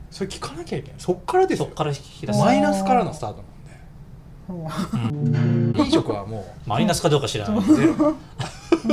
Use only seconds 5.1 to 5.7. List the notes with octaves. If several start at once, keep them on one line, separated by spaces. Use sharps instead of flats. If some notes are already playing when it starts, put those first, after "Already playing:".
Already playing: D3
A#2
F3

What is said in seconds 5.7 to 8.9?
で飲食はもう。マイナスかどうか知らない。ゼロ。